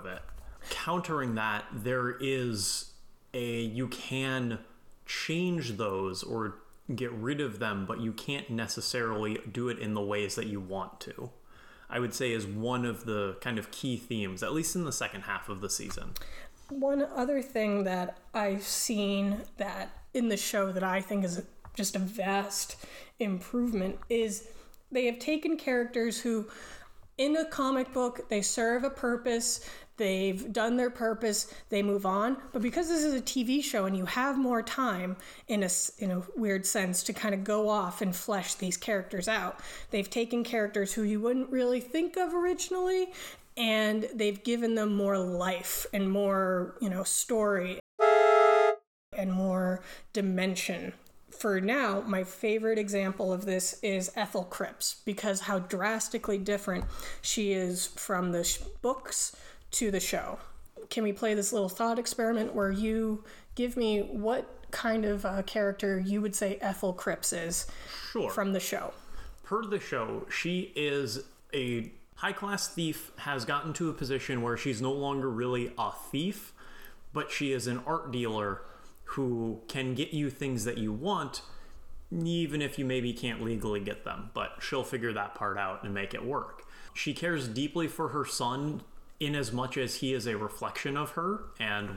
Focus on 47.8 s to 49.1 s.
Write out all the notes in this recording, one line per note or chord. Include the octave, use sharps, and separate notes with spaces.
G#4 A4 E5 F5 D#6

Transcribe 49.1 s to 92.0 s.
and more dimension for now, my favorite example of this is Ethel Cripps because how drastically different she is from the sh- books to the show. Can we play this little thought experiment where you give me what kind of uh, character you would say Ethel Cripps is Sure. from the show? per the show, she is a high class thief, has gotten to a position where she's no longer really a thief, but she is an art dealer who can get you things that you want, even if you maybe can't legally get them. But she'll figure that part out and make it work. She cares deeply for her son in as much as he is a reflection of her and